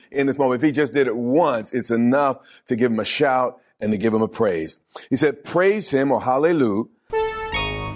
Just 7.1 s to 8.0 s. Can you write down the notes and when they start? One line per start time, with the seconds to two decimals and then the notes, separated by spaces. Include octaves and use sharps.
7.13 A4
7.52 G#1 A#5 C#6 D#6